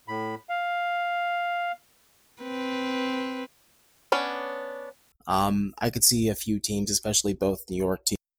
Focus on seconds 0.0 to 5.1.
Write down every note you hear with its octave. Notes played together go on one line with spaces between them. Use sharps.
A2 B5
F5
C4 B4
B3 C#4 D4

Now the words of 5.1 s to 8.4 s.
Um i could see a few teams especially both new york teams